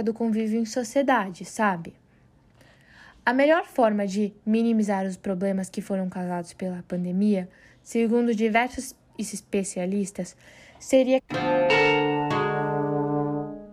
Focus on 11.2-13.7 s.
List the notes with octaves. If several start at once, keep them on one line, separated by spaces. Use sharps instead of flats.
D2 F3 B3 D4
D3 D4 A4 A#4 F#5 A5 A#5
G#3 F#4